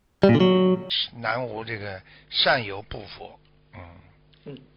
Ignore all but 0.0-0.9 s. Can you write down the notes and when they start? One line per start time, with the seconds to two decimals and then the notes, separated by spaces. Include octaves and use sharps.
0.23 G3
0.29 A#2
0.35 D3
0.40 F#3